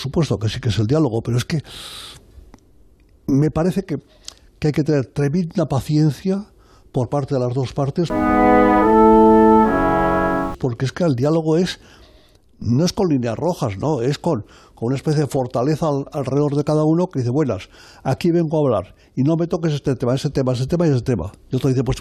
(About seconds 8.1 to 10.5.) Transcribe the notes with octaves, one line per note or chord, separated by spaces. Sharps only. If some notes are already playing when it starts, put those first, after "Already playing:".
Already playing: G#2 G#3 B3
A3 E4 A4
F#2 C#3 F#3 C#4 E4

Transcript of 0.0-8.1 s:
supuesto que sí que es el diálogo, pero es que me parece que, que hay que tener tremenda paciencia por parte de las dos partes,